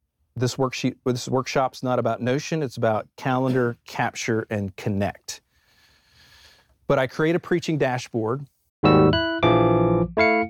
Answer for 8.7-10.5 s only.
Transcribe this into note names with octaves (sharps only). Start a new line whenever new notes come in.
D#2 G#2 D#3 G3 F#4 E6
E4 F#6
A#1 E3 F3 D6
A3 E4 F5 C#7